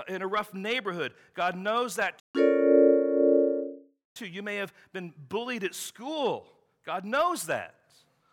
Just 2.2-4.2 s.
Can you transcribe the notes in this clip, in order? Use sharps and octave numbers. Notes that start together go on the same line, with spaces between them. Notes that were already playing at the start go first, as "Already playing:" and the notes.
C#4 F4 A4 A#4 C#5 D5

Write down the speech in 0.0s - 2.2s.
in a rough neighborhood. God knows that